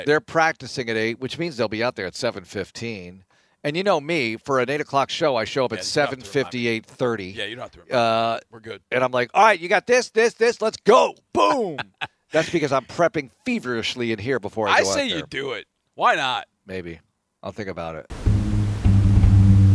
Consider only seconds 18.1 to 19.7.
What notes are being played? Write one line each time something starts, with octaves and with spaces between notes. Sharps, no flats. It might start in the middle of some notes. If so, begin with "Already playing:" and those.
G#2
G2
G2
G#2
G2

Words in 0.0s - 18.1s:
They're practicing at eight, which means they'll be out there at seven fifteen. And you know me, for an eight o'clock show, I show up Yeah, at you don't have seven fifty, eight thirty. Yeah, you don't have to remember. Uh, We're good. and I'm like, all right, you got this, this, this. Let's go. Boom. That's because I'm prepping feverishly in here before I I go out say you do it. Why not? Maybe I'll think about it.